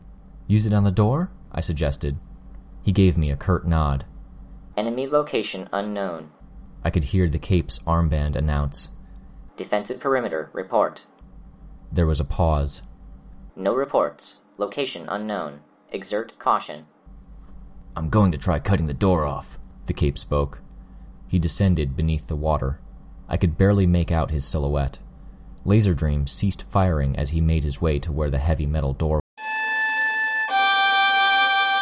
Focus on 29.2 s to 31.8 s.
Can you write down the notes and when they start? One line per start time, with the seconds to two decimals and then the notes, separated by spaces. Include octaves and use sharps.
29.41 A5
30.50 G5 D6